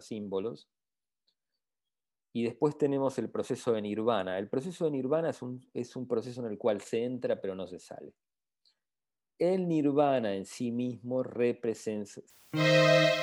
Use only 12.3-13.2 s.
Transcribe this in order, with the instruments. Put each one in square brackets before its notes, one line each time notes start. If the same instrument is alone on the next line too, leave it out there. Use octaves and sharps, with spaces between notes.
[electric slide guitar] D#3 [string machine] C5 D#5 E5